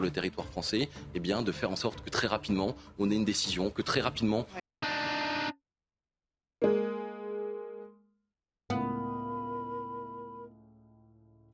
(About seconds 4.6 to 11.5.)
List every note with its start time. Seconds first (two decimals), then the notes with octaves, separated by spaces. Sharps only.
4.83 D4 D#4
6.62 G#3 A#3
8.70 C#2 A2 B3 A#4 F5 B5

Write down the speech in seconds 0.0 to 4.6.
le territoire français, eh bien, de faire en sorte que très rapidement, on ait une décision, que très rapidement,